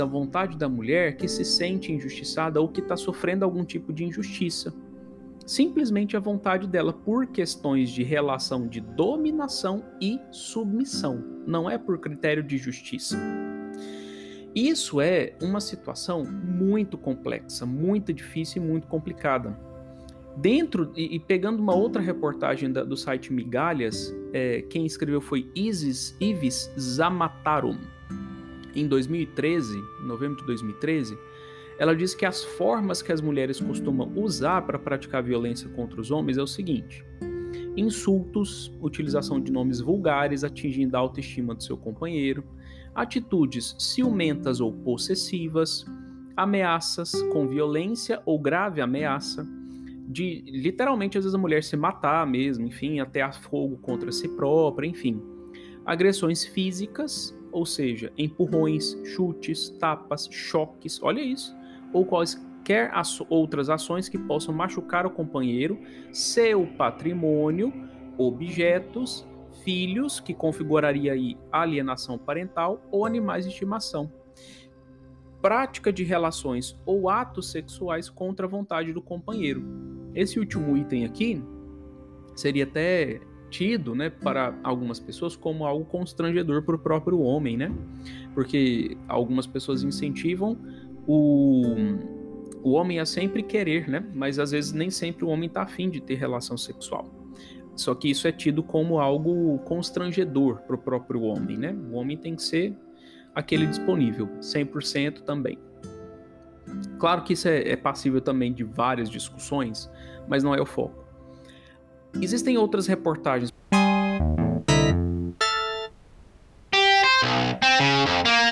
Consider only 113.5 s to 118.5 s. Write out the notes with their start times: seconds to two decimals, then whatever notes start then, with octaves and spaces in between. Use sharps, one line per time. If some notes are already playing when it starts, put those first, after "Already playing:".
113.72 G3 G#5 C6 D#6
114.19 D#2
114.38 E2 A2
114.68 C2 D3 E4 D#5 A#5 B6
114.90 F2
115.41 A4 E5 F6 A6
116.73 G4
117.03 C5
117.22 B1
117.62 C4
117.79 C#3
118.06 F2
118.25 A#3